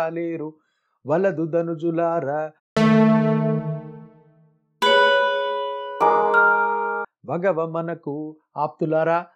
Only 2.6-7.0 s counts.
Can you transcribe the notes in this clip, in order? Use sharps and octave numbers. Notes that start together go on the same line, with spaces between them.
D#3 A3
G#4 B4 C#5
G#3 A#4 D6
F6